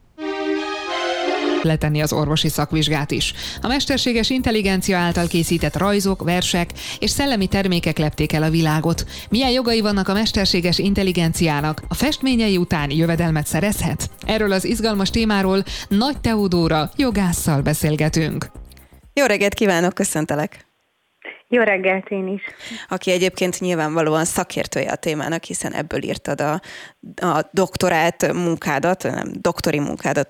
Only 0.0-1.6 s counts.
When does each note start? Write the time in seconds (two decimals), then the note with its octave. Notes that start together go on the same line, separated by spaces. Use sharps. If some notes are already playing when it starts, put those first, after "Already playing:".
0.16 D#4 G4
0.52 D#5 G#5
0.84 F4 C5 E5 F#5 C6
1.19 D4 F4 F#4 G#4 D#5